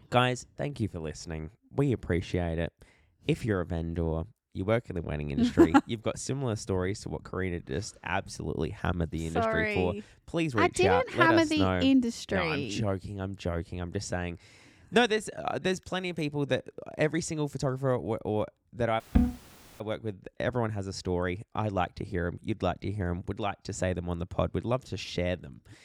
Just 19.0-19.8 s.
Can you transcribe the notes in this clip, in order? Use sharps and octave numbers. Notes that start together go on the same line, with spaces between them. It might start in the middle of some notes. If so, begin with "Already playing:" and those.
B3